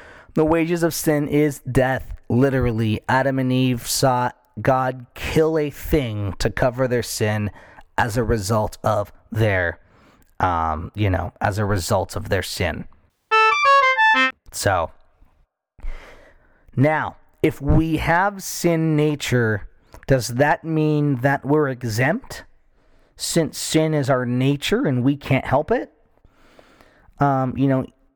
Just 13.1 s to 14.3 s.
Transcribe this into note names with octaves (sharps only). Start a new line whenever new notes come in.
A4
D6
C#5
C5
A5
C4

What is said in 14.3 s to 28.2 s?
So, now, if we have sin nature, does that mean that we're exempt since sin is our nature and we can't help it? Um, you know,